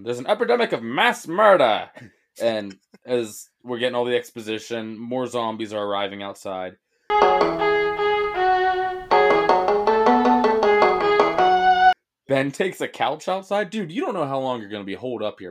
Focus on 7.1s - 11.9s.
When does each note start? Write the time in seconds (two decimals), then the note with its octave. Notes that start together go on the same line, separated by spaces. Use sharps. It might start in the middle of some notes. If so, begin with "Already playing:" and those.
Already playing: G#4
7.22 F#3
7.41 E3
7.59 G#4
7.98 G#4
8.35 F#4
9.11 F#3 G#4
9.30 E3
9.49 F#3
9.68 G#3
9.87 A3 A4
10.06 B3
10.25 B3
10.44 A3
10.63 G#3 G#4
10.82 F#3
11.01 E3 G#4
11.20 E3
11.38 F#3 F#5